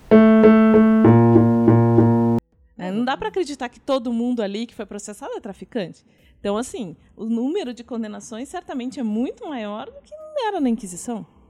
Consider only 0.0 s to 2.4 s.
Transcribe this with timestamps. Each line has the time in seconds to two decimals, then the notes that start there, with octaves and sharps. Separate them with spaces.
0.11 A3
0.43 A3
0.74 A3
1.04 A#2
1.36 A#2
1.68 A#2
1.98 A#2